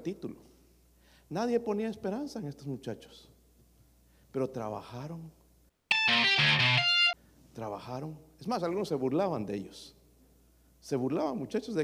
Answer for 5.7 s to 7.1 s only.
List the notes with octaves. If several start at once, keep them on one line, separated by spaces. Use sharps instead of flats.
A5
A#2
G4
D2
B2
F5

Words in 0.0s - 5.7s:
título. Nadie ponía esperanza en estos muchachos, pero trabajaron,